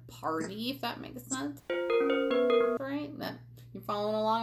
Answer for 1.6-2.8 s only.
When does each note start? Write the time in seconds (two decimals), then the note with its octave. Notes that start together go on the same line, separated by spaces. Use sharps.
1.70 F4 C5
1.90 A#4
2.00 C#4
2.10 C5
2.31 B3 B4
2.50 A#4
2.61 B3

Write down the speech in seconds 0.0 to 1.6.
party, if that makes sense,